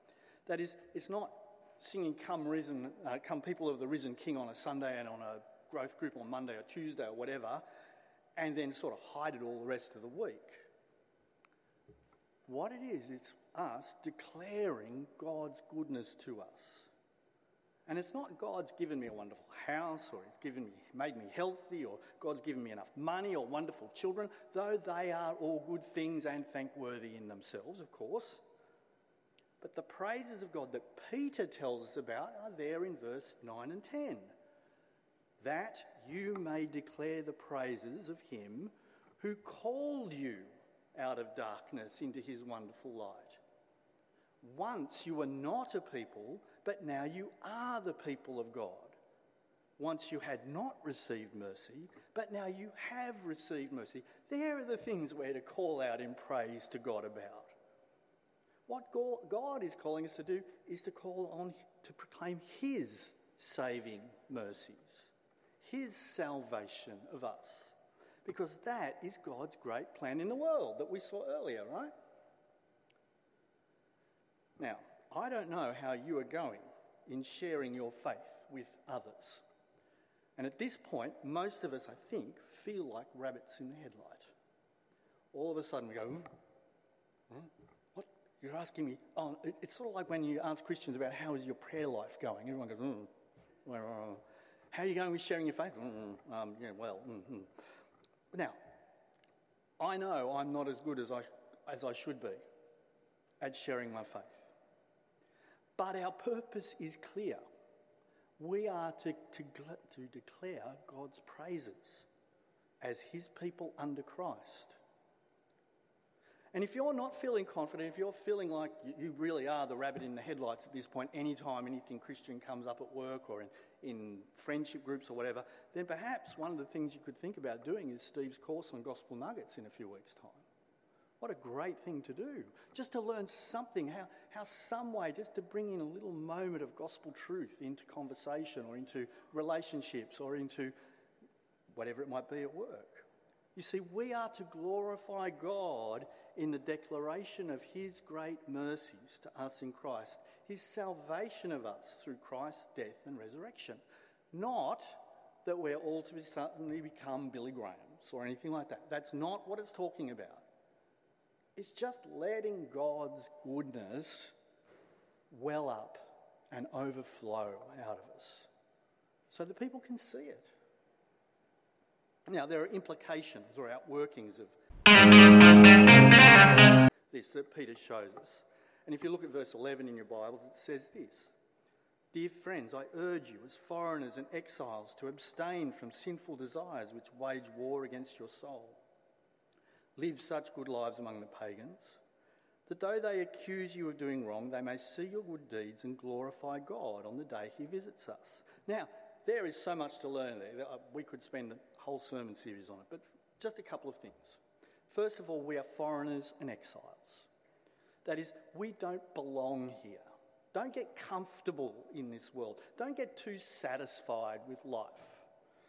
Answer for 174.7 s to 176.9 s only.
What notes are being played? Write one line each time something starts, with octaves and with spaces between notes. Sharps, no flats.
G#3
G#2 G3
G#3
G3
F3
G3
C3 A#3
A#3
C#3 C4
A#3
G3
C3
G#3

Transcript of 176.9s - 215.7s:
this that Peter shows us. And if you look at verse 11 in your Bibles, it says this Dear friends, I urge you, as foreigners and exiles, to abstain from sinful desires which wage war against your soul. Live such good lives among the pagans, that though they accuse you of doing wrong, they may see your good deeds and glorify God on the day he visits us. Now, there is so much to learn there. Uh, we could spend a whole sermon series on it, but just a couple of things. First of all, we are foreigners and exiles. That is, we don't belong here. Don't get comfortable in this world. Don't get too satisfied with life.